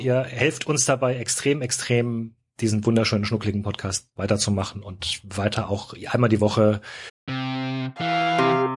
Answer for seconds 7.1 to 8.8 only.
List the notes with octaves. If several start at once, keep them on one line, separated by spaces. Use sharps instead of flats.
C3
E3 F5
C3 G4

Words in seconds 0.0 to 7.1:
Ihr helft uns dabei extrem, extrem diesen wunderschönen, schnuckligen Podcast weiterzumachen und weiter auch einmal die Woche